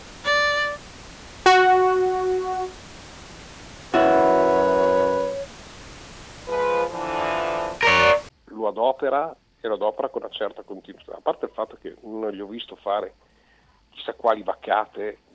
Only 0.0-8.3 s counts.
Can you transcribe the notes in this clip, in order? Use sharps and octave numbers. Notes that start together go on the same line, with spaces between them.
D5
F#4
F#2 E4 F#4 B4 C#5
F3 G#3 B4
D3 E3 F3
A#4 C#5 D5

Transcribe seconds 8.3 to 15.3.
lo adopera e lo adopera con una certa continuità, a parte il fatto che non gli ho visto fare chissà quali vaccate